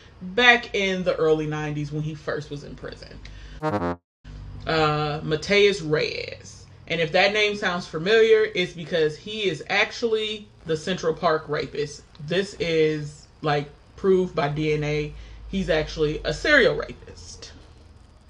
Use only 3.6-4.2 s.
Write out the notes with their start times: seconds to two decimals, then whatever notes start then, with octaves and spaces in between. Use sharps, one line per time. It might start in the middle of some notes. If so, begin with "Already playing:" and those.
3.62 D#3
3.70 G#2
3.78 F2